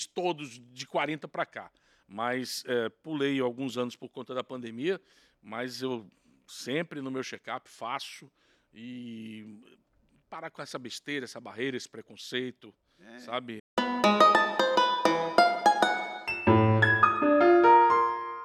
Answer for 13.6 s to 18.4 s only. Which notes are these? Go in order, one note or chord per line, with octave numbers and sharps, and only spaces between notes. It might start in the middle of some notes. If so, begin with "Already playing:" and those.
B3
G#3
D#5
A5
C5
B4
E3
F5
G#5
F#5
E7
A2
G#6
D#6
D4
F4
A#4
C6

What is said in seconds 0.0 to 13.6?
todos de 40 para cá. Mas é, pulei alguns anos por conta da pandemia, mas eu sempre no meu check-up faço e parar com essa besteira, essa barreira, esse preconceito, sabe?